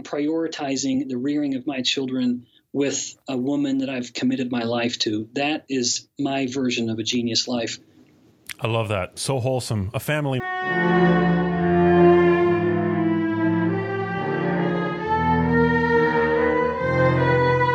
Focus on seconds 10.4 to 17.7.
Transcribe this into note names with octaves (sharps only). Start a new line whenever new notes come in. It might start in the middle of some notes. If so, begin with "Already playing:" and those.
Already playing: F#4
D2 D3 F3
F2 D3 F3 F4
G#2 E3
E4
A2 F3
G4
D#2 D3 F3
G#4
E2 B2 A4
A#4
D#2 D#3
B4
F2 C3 D#3 C5
B4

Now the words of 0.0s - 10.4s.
prioritizing the rearing of my children with a woman that I've committed my life to. That is my version of a genius life. I love that. So wholesome. A family